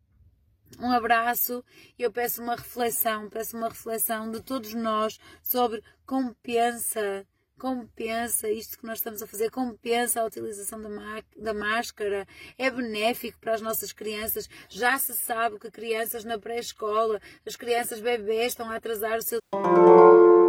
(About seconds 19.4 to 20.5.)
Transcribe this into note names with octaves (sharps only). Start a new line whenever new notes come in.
G3
F3
A4
F#3
F4